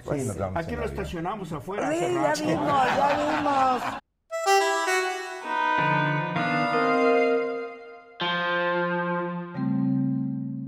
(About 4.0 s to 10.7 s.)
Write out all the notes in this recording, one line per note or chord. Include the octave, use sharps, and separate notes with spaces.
E5
G4
E4
F#4
D#4 B4
D3 F3
D#3 B3 D4 F5
C4 A#4 D#5
F3
C#3 G3 A3 C4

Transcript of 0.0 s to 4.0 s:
Pues sí. nos vamos Aquí en lo avión. estacionamos afuera. Sí, ya vimos, ya vimos.